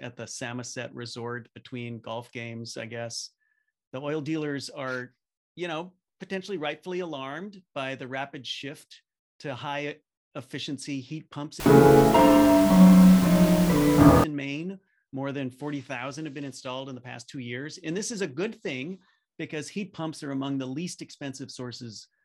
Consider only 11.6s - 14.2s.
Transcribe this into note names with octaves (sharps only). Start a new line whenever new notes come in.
C#3 E3 A3 F#4
G3 D4 C5 E5 A#5
F#3 C4 C#4
F3 F#3 D#4
D3 B4
E1 A1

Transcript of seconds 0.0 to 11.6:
at the Samoset Resort between golf games, I guess. The oil dealers are, you know, potentially rightfully alarmed by the rapid shift to high efficiency heat pumps